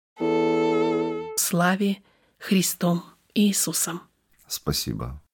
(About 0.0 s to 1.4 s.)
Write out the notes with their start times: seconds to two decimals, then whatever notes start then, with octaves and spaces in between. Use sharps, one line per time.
0.20 E2 A4